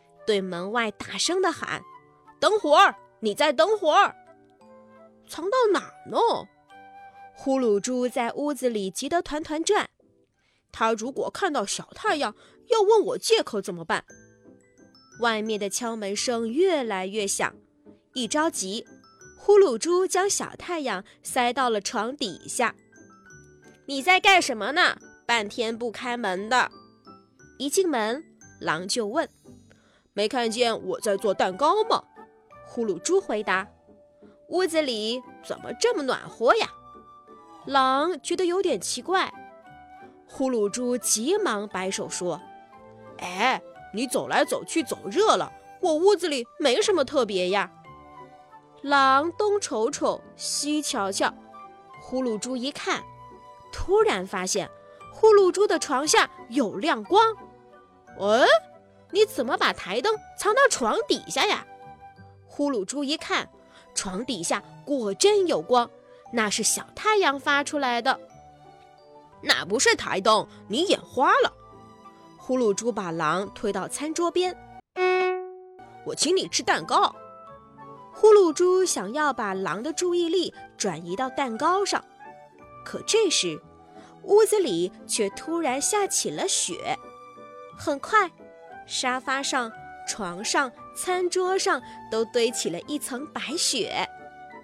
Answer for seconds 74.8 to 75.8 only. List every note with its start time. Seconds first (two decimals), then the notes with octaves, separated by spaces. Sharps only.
74.97 F#4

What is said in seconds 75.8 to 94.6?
我请你吃蛋糕。呼噜猪想要把狼的注意力转移到蛋糕上，可这时屋子里却突然下起了雪。很快，沙发上、床上、餐桌上都堆起了一层白雪。